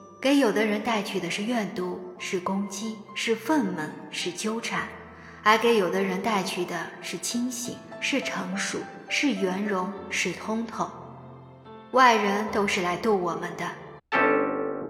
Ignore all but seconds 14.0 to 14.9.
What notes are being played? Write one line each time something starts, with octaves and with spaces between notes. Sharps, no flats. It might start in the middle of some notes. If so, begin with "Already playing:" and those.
G1 C4 C#4 G4 A4 A5